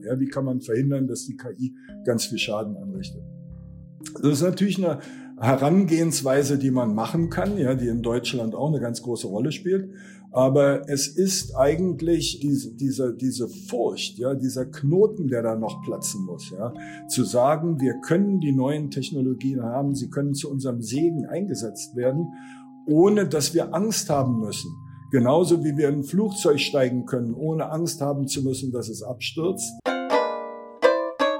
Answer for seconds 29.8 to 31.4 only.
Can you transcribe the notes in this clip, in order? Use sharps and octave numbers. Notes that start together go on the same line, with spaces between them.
C4 F4 F5 F#5
G#3 A#3 D4 B4
E4 B4 C5 D5
D4 D#4 C#5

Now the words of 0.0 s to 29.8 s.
Ja, wie kann man verhindern, dass die KI ganz viel Schaden anrichtet? Das ist natürlich eine Herangehensweise, die man machen kann, ja, die in Deutschland auch eine ganz große Rolle spielt. Aber es ist eigentlich diese, diese, diese Furcht, ja, dieser Knoten, der da noch platzen muss, ja, zu sagen, wir können die neuen Technologien haben, sie können zu unserem Segen eingesetzt werden, ohne dass wir Angst haben müssen. Genauso wie wir in ein Flugzeug steigen können, ohne Angst haben zu müssen, dass es abstürzt.